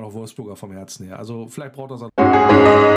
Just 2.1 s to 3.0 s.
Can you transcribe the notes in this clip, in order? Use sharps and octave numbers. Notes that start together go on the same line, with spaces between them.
G#2 G#3 C#4 F#4
G#4
G#2 G#3 C#4 C#5
D#5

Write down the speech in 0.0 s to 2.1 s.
noch Wolfsburger vom Herzen her. Also vielleicht braucht das auch